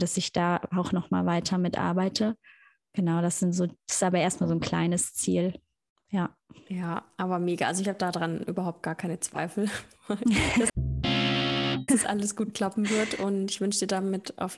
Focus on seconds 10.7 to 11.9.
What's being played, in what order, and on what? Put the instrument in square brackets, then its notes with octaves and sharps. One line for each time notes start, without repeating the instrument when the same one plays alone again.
[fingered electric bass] C#2 C3
[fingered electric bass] C3 G#3 C4 [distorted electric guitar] C#4 F4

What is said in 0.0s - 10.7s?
dass ich da auch noch mal weiter mitarbeite. Genau, das sind so, das ist aber erstmal so ein kleines Ziel. Ja. Ja, aber mega. Also ich habe daran überhaupt gar keine Zweifel, dass